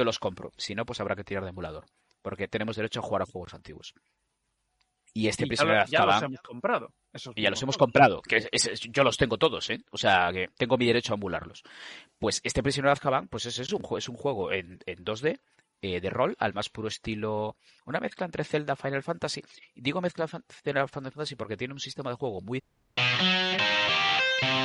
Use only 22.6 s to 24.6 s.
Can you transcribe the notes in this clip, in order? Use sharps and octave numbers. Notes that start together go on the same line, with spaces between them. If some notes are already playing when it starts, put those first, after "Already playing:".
B2
F#3
D#4 C5
A#3 G4
C5
C3